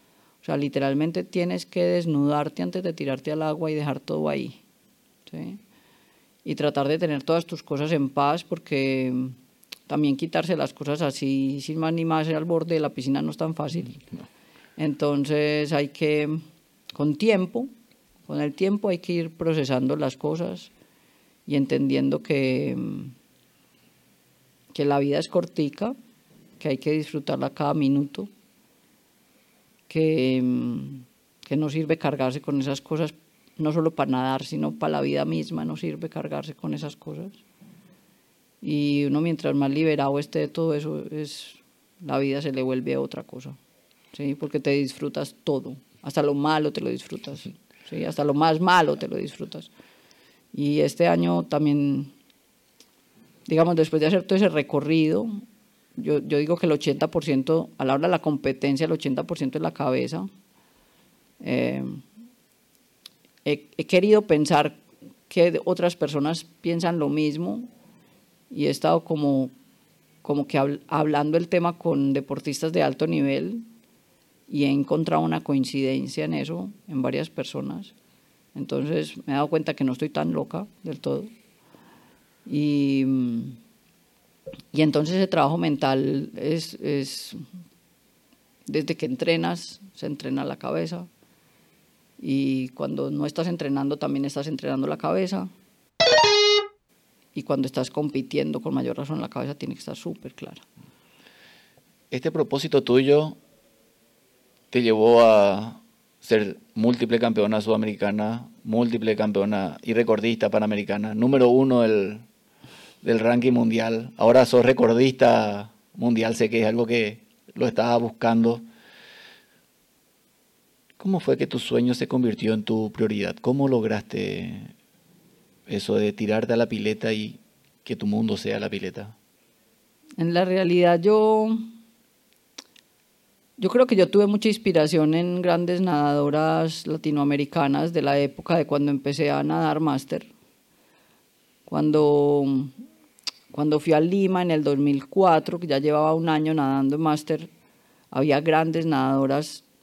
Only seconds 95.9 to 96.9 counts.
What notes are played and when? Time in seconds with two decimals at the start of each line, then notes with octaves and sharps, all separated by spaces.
96.01 E5
96.06 B4
96.12 D#5
96.18 A#5
96.24 G#4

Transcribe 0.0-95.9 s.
O sea, literalmente tienes que desnudarte antes de tirarte al agua y dejar todo ahí. ¿sí? Y tratar de tener todas tus cosas en paz porque también quitarse las cosas así sin más ni más al borde de la piscina no es tan fácil. Entonces hay que, con tiempo, con el tiempo hay que ir procesando las cosas y entendiendo que, que la vida es cortica, que hay que disfrutarla cada minuto, que, que no sirve cargarse con esas cosas, no solo para nadar, sino para la vida misma, no sirve cargarse con esas cosas. Y uno mientras más liberado esté de todo eso, es, la vida se le vuelve otra cosa, ¿sí? porque te disfrutas todo, hasta lo malo te lo disfrutas. ¿Sí? hasta lo más malo te lo disfrutas. Y este año también, digamos, después de hacer todo ese recorrido, yo, yo digo que el 80%, a la hora de la competencia, el 80% es la cabeza. Eh, he, querido pensar que otras personas piensan lo mismo y he estado como, como que hablando el tema con deportistas de alto nivel y he encontrado una coincidencia en eso, en varias personas. Entonces me he dado cuenta que no estoy tan loca del todo. Y, y entonces el trabajo mental es, es, desde que entrenas, se entrena la cabeza. Y cuando no estás entrenando, también estás entrenando la cabeza.